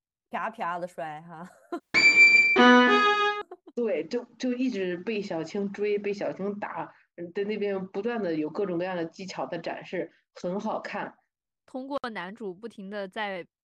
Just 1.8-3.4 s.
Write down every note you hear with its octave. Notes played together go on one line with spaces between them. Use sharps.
D7
B3
G#4